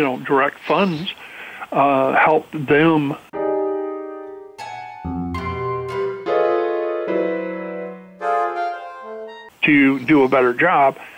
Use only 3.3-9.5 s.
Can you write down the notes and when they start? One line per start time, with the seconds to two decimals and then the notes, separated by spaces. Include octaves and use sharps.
3.33 D#4 G4 G#4 D5
4.58 F#5 G#5 A5
5.05 F2
5.34 B2 G4 C6
5.88 F3 G3 B4
6.26 F4 G#4 A4 B4 C#5 D#5
7.07 F#3 E4 B4 C5 D5
8.21 F4 G#4 A4 C5 D5
8.55 F5 G5
8.73 C5
9.02 A3
9.27 A#5